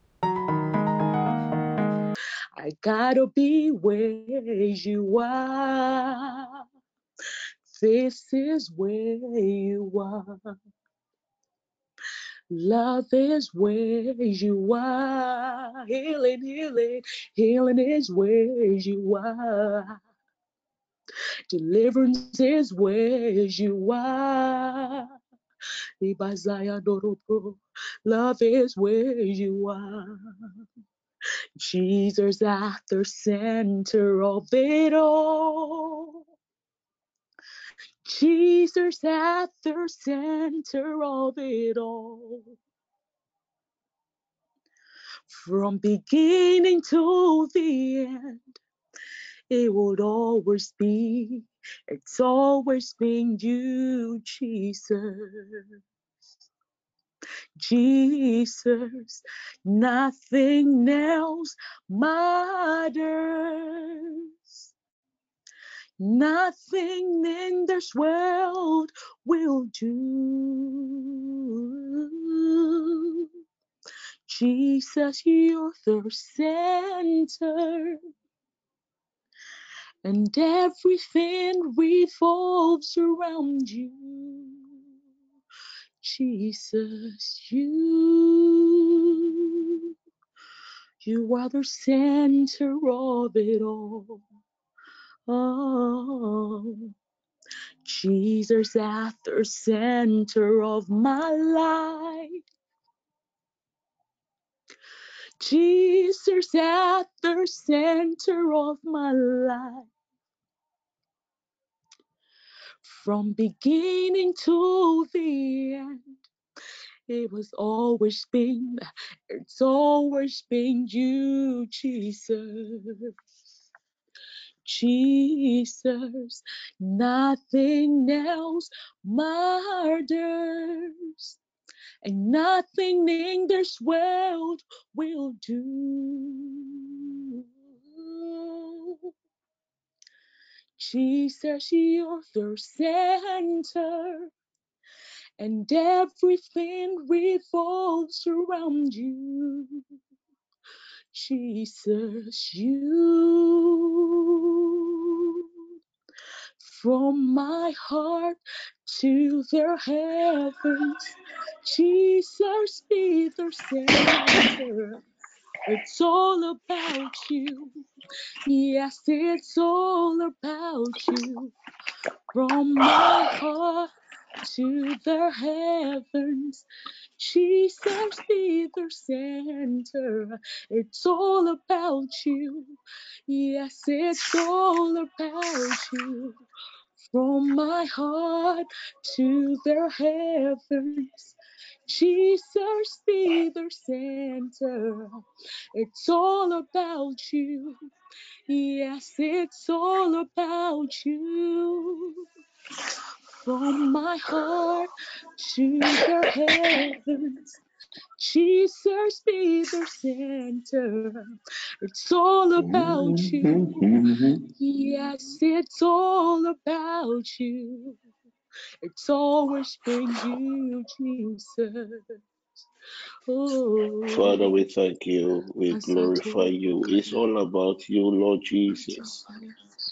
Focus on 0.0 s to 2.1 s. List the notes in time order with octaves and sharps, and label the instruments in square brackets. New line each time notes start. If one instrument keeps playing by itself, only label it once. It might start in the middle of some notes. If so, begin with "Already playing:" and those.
[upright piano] F#3 A#5
B5
D#3 B5
G#3 B5
A#5
D#3 G#5
F#5
A#3
D#3
G#3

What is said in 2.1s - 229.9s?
I gotta be where you are. This is where you are. Love is where you are. Healing, healing, healing is where you are. Deliverance is where you are. Love is where you are. Jesus at the center of it all. Jesus at the center of it all. From beginning to the end, it would always be, it's always been you, Jesus. Jesus, nothing else matters. Nothing in this world will do. Jesus, you're the center, and everything revolves around you. Jesus, you, you are the center of it all. Oh, Jesus at the center of my life. Jesus at the center of my life. From beginning to the end, it was always been, it's always been you, Jesus. Jesus, nothing else matters, and nothing in this world will do. Jesus, you're the center, and everything revolves around you. Jesus, you. From my heart to the heavens, Jesus be the center. It's all about you. Yes, it's all about you. From my heart to the heavens, Jesus be the center. It's all about you. Yes, it's all about you. From my heart to the heavens, Jesus be the center. It's all about you. Yes, it's all about you. From my heart to the heavens, Jesus be the center. It's all about you. Yes, it's all about you. It's always been you, Jesus. Oh, Father, we thank you. We glorify you. It's all about you, Lord Jesus.